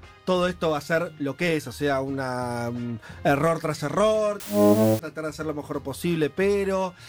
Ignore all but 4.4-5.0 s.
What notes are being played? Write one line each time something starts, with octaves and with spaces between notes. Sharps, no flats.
G#2 G#3
A2 A3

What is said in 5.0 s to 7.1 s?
tratar de hacer lo mejor posible, pero